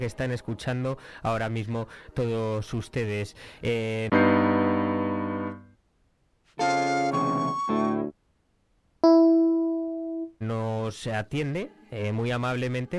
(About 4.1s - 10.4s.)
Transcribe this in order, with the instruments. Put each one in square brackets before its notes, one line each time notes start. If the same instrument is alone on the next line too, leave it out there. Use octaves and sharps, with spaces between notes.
[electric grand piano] G2 B3 D#4 G6 C7
[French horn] C#3 [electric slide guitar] F4 A4 [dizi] F5
[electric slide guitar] E2 C3 [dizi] C#6
[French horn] D2 [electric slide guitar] A2 A3
[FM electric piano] E4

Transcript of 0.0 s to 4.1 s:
están escuchando ahora mismo todos ustedes. Eh,